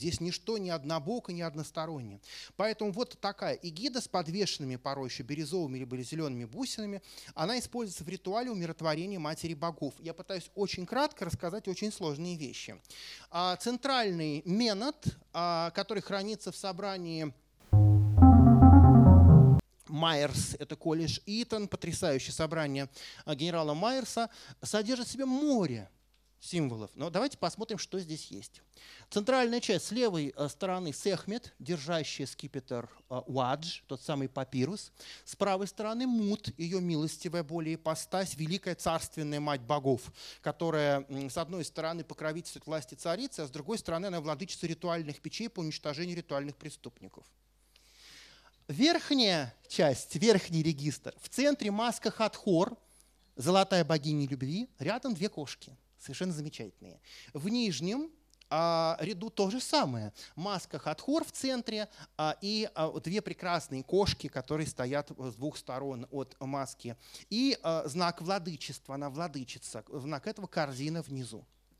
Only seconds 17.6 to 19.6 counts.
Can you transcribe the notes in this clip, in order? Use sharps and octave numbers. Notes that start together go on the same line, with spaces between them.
G#2
F2 C4
A#3
C3
A#3
F2 C4
C#4
C3 C4
A#3
F2 F#3
C3 D#3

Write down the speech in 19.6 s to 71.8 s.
Майерс, это колледж Итон, потрясающее собрание а, генерала Майерса, содержит в себе море символов. Но давайте посмотрим, что здесь есть. Центральная часть с левой э, стороны Сехмет, держащий скипетр э, Уадж, тот самый папирус. С правой стороны Мут, ее милостивая более ипостась, великая царственная мать богов, которая с одной стороны покровительствует власти царицы, а с другой стороны она владычица ритуальных печей по уничтожению ритуальных преступников. Верхняя часть, верхний регистр. В центре маска Хатхор, золотая богиня любви, рядом две кошки– совершенно замечательные. В нижнем а, ряду то же самое. Маска Хатхор в центре а, и а, две прекрасные кошки, которые стоят с двух сторон от маски. И а, знак владычества, она владычица. Знак этого корзина внизу.